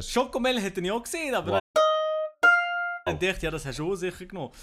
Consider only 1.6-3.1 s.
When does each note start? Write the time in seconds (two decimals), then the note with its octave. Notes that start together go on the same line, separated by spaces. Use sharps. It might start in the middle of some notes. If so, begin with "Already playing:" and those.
1.76 D#5
2.43 F5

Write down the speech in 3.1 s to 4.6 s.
dann dachte ich, ja, das hast du auch sicher genommen.